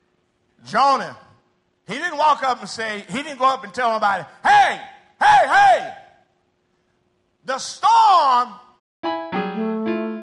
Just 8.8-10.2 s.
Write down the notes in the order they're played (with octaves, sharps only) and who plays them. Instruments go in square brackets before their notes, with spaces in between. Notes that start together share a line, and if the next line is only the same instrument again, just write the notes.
[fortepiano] E4 G#5 B5
F#3 G3 G#4
[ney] A3
[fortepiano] E4 F4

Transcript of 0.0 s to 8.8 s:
Jonah, he didn't walk up and say, he didn't go up and tell nobody, hey, hey, hey, the storm